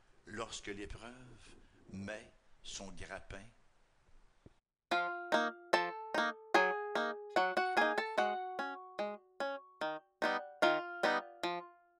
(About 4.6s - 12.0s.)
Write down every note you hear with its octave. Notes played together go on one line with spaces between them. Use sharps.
F3 F4 F5
A#3 D#4
F3 A4 A5
A#3 D#4
F#3 G#4 G#5
A#3 D#4
F#3 F#4 F#5
F#4 F#5
A#3 D#4 G#4 G#5
A4 A5
G#3 F#4 F#5
C#4
G#3
C#4
D#3
G3 B3 D#4
D#3 F4 F5
G3 B3 D#4
F3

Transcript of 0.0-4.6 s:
lorsque l'épreuve met son grappin